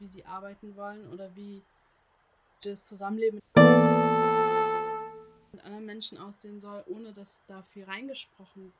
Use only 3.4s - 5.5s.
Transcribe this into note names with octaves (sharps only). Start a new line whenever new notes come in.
E3 A#3 B3 A4 D5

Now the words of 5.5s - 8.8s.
mit anderen Menschen aussehen soll, ohne dass da viel reingesprochen